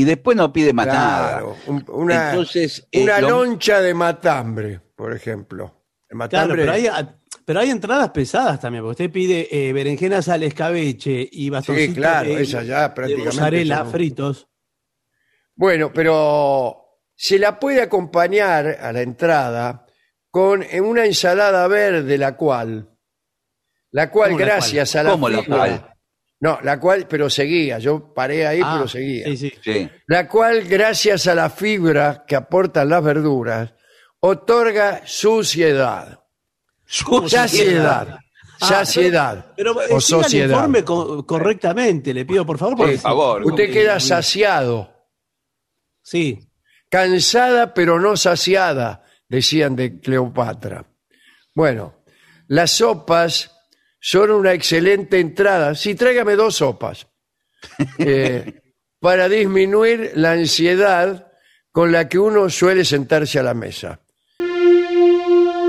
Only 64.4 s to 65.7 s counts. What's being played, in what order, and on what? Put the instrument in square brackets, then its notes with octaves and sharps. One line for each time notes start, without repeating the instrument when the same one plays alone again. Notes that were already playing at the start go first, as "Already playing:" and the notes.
Already playing: [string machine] F4
F4